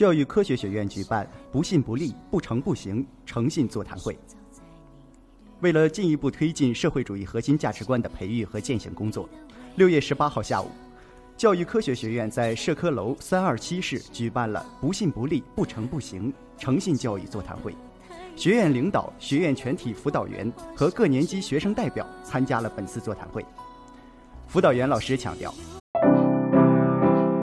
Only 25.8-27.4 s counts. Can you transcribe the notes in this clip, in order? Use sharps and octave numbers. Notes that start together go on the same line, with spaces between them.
E5
C3 E3 G3 C4 D4 D5
C3 E3 G3 C4
E3 G3 C4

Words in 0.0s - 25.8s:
教育科学学院举办“不信不立，不成不行”诚信座谈会。为了进一步推进社会主义核心价值观的培育和践行工作，六月十八号下午，教育科学学院在社科楼三二七室举办了“不信不立，不成不行”诚信教育座谈会。学院领导、学院全体辅导员和各年级学生代表参加了本次座谈会。辅导员老师强调